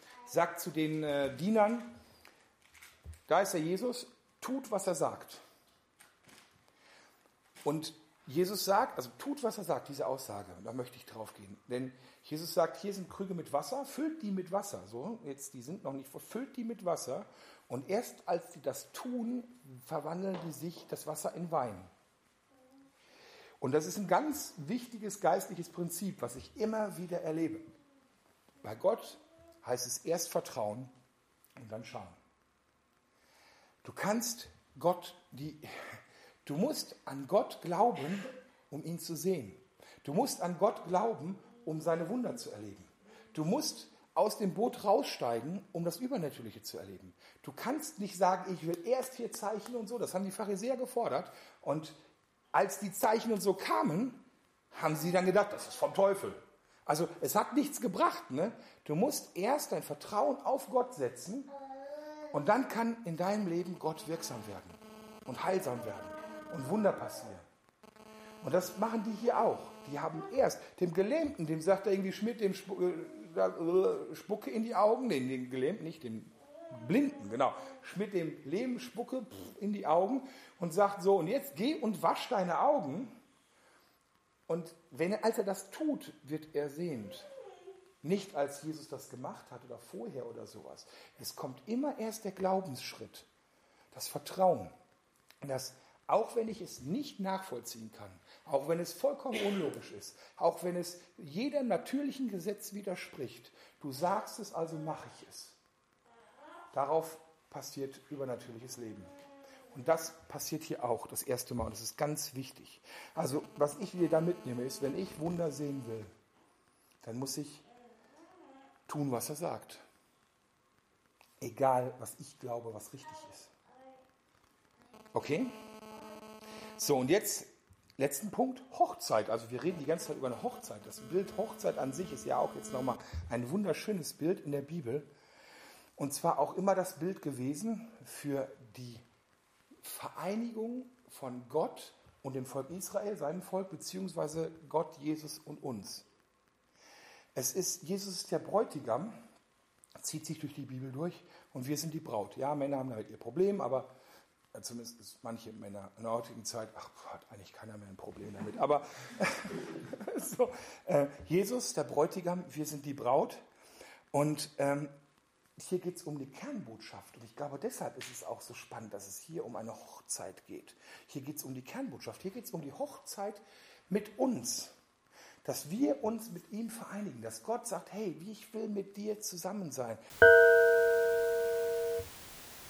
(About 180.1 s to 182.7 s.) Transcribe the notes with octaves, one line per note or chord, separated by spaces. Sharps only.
A#4 E5 F#6 G6